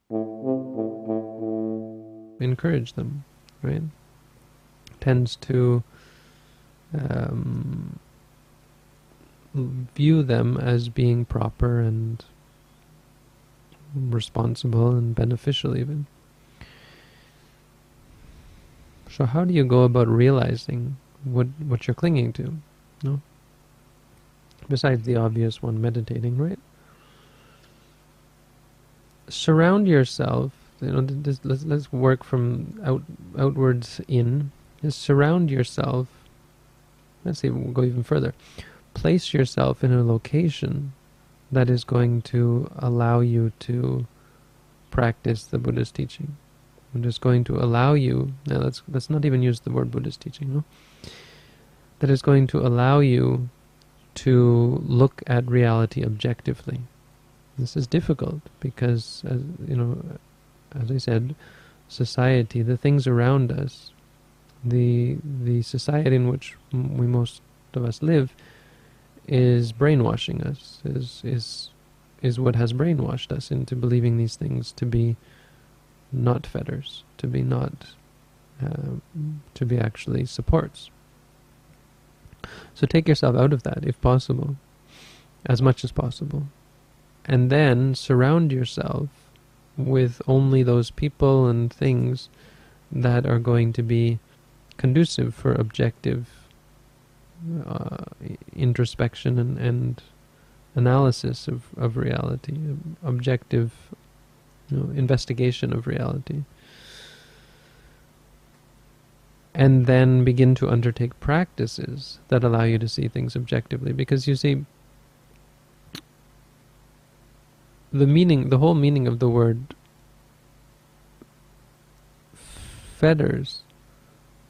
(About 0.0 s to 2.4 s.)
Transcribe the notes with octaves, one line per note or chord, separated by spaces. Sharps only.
A2
C3
A2
A2
A2